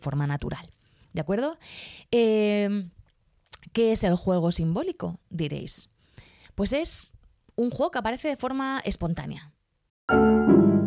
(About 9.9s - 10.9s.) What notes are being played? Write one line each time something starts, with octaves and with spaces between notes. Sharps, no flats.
D2 A4 F#5 F6
G#2 D#3 F3 G3 E4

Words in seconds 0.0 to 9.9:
forma natural. ¿De acuerdo? Eh, ¿Qué es el juego simbólico? Diréis. Pues es un juego que aparece de forma espontánea.